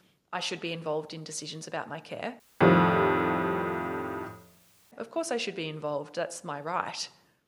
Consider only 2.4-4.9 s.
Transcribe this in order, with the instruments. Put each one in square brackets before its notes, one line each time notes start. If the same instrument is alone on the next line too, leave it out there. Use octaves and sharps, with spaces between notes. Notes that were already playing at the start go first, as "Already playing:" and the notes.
[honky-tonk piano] F2 A2 D#3 F3 G3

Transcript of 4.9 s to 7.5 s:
Of course, I should be involved. That's my right.